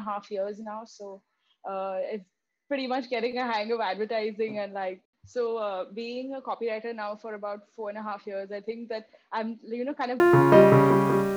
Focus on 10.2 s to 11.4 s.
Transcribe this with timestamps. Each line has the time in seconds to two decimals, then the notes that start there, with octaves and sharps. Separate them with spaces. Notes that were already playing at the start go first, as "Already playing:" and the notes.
Already playing: F4
10.33 C#3
10.52 G3 D#5
10.72 C#3
10.90 G3
11.10 G3